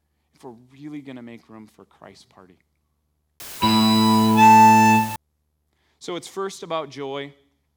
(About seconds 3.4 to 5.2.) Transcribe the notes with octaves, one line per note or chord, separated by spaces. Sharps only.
A2 B5
A5